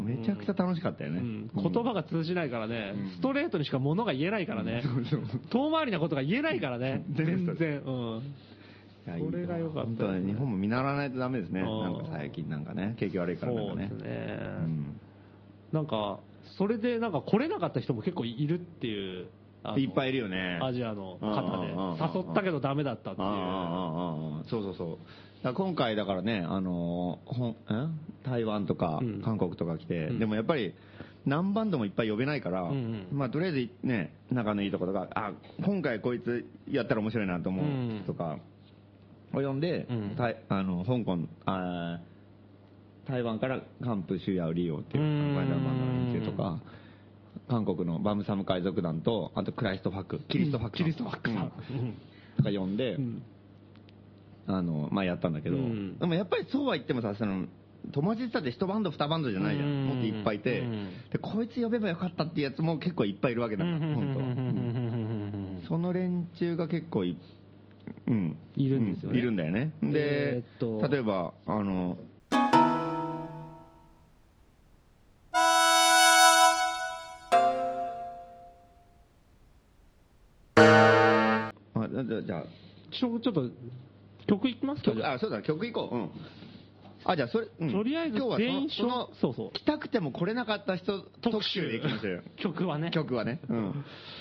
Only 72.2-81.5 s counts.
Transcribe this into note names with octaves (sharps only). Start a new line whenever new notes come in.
B3 C#4 D#4
D#3 B3 E4 B4 A5 A#5
E4 F#5
C3 A#3 F5
A2 D#3 F#6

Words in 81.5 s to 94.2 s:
あじゃあじゃあ、ちょ、ちょっと、曲いきますか？曲、あ、そうだ、曲行こう。うん。あ、じゃあ、それ、うんとりあえず今日はその全員その、そうそう来たくても来れなかった人特集でいきましょうよ。曲はね。曲はね。うん。